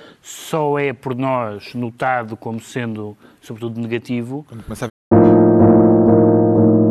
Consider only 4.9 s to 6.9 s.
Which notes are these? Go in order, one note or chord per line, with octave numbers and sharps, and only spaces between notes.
A2 F3 A#3 D#4
A2 F3 A#3 D#4
A2 F3 A#3 D#4
A2 F3 A#3 D#4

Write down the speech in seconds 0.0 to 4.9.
só é por nós notado como sendo, sobretudo, negativo